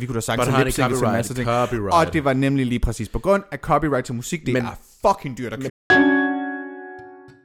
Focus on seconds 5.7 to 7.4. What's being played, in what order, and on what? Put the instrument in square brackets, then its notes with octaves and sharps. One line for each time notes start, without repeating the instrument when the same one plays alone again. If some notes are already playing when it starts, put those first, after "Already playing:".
[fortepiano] C#4 D4 F#4 [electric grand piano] G#6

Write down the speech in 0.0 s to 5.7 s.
Vi kunne da sagt But til honey, lip en copyright, masse ting. copyright. Og det var nemlig lige præcis på grund af copyright til musik. Det Men- er fucking dyrt at købe.